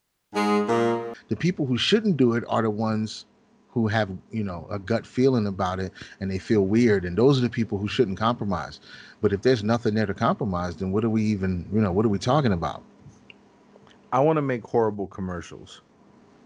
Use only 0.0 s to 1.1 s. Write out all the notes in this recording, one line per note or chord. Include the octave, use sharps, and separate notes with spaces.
G#2 G#3
A#2 A#3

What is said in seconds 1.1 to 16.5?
The people who shouldn't do it are the ones who have you know a gut feeling about it and they feel weird and those are the people who shouldn't compromise. But if there's nothing there to compromise then what are we even you know what are we talking about? I want to make horrible commercials.